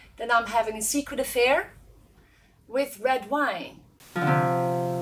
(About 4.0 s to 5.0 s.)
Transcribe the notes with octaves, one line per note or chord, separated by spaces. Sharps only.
F3
D3
C3